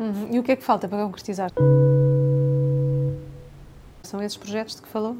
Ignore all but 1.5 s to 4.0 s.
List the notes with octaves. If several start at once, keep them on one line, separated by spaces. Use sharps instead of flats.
C#3 D#4 B4